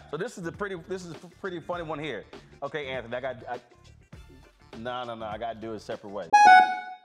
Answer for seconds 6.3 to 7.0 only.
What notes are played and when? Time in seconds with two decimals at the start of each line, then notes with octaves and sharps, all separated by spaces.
6.33 G#5
6.46 F#5